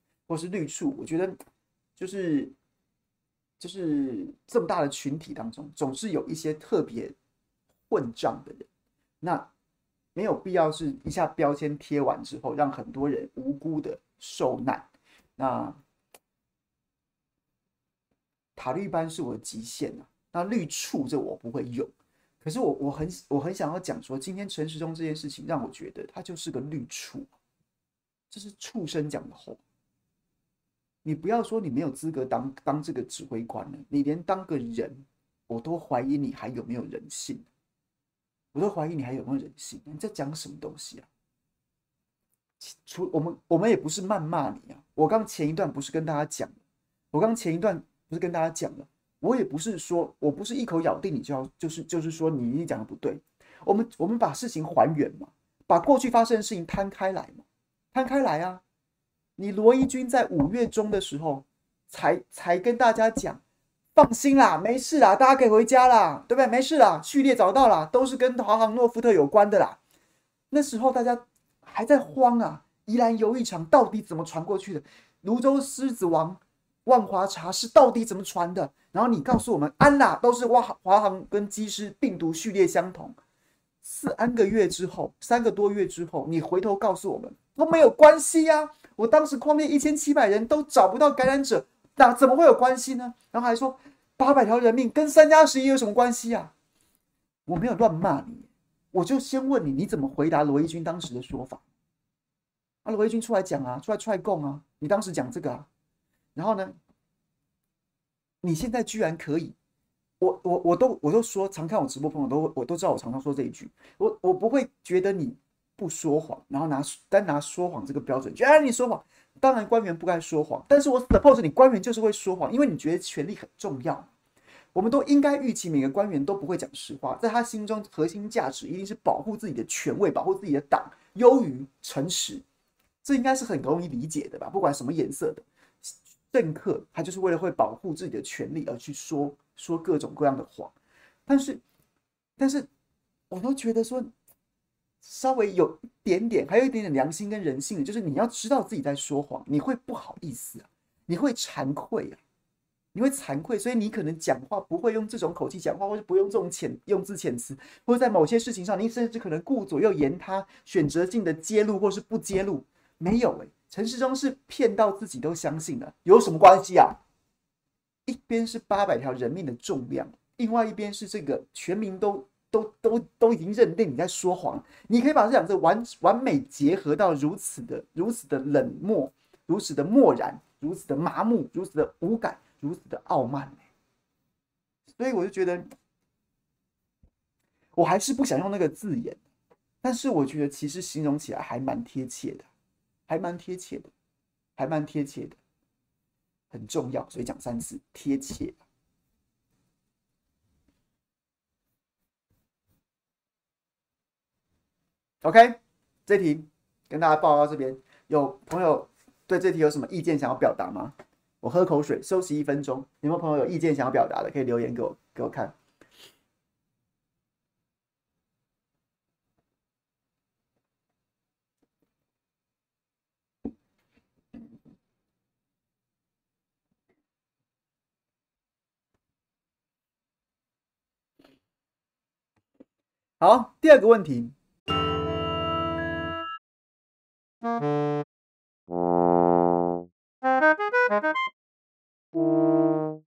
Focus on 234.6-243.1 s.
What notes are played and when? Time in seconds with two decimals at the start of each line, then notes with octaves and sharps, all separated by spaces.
234.68 E2 G2 D3 G4 E6 F7
235.06 E4
235.78 G#6
237.43 A#3
237.60 D3
238.70 F2
240.24 C4
240.41 D#4
240.59 G#4
240.73 B4
240.90 G#3
241.03 D#4
241.15 C6
242.16 D#3 E4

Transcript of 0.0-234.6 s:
或是绿处，我觉得就是。就是这么大的群体当中，总是有一些特别混账的人，那没有必要是一下标签贴完之后，让很多人无辜的受难。那塔利班是我的极限啊，那绿处这我不会用。可是我我很我很想要讲说，今天陈时中这件事情让我觉得他就是个绿处，这是畜生讲的话。你不要说你没有资格当当这个指挥官了，你连当个人，我都怀疑你还有没有人性，我都怀疑你还有没有人性。你在讲什么东西啊？除我们，我们也不是谩骂你啊。我刚前一段不是跟大家讲，我刚前一段不是跟大家讲了，我也不是说我不是一口咬定你就要就是就是说你你讲的不对。我们我们把事情还原嘛，把过去发生的事情摊开来嘛，摊开来啊。你罗一钧在五月中的时候才才跟大家讲，放心啦，没事啦，大家可以回家啦，对不对？没事啦，序列找到啦，都是跟华航诺富特有关的啦。那时候大家还在慌啊，宜兰游艺场到底怎么传过去的？芦洲狮子王万华茶室到底怎么传的？然后你告诉我们，安啦，都是华华航跟机师病毒序列相同。四三个月之后，三个多月之后，你回头告诉我们都没有关系呀、啊。我当时匡列一千七百人都找不到感染者，那怎么会有关系呢？然后还说八百条人命跟三加十一有什么关系啊？我没有乱骂你，我就先问你，你怎么回答罗一钧当时的说法？啊，罗一钧出来讲啊，出来踹供啊，你当时讲这个啊，然后呢，你现在居然可以，我我我都我都说，常看我直播朋友都我都知道我常常说这一句，我我不会觉得你。不说谎，然后拿单拿说谎这个标准，觉得你说谎，当然官员不该说谎。但是我 suppose 你官员就是会说谎，因为你觉得权力很重要。我们都应该预期每个官员都不会讲实话，在他心中核心价值一定是保护自己的权位，保护自己的党，优于诚实。这应该是很容易理解的吧？不管什么颜色的政客，他就是为了会保护自己的权利而去说说各种各样的谎。但是，但是我都觉得说。稍微有一点点，还有一点点良心跟人性的，就是你要知道自己在说谎，你会不好意思啊，你会惭愧啊，你会惭愧，所以你可能讲话不会用这种口气讲话，或者不用这种遣用字遣词，或者在某些事情上，你甚至可能顾左右言他，选择性的揭露或是不揭露。没有诶、欸，陈时中是骗到自己都相信了，有什么关系啊？一边是八百条人命的重量，另外一边是这个全民都。都都都已经认定你在说谎，你可以把这两个完完美结合到如此的如此的冷漠，如此的漠然，如此的麻木，如此的无感，如此的傲慢。所以我就觉得我还是不想用那个字眼，但是我觉得其实形容起来还蛮贴切的，还蛮贴切的，还蛮贴切的，很重要，所以讲三次贴切。OK，这题跟大家报告这边，有朋友对这题有什么意见想要表达吗？我喝口水，休息一分钟。有没有朋友有意见想要表达的，可以留言给我，给我看。好，第二个问题，